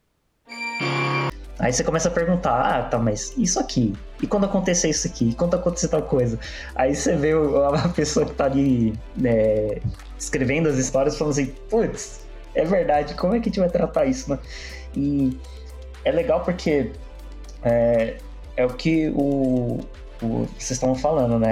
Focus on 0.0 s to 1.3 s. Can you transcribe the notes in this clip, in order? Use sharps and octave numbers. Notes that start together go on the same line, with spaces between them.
A#3 D7
C#3 F3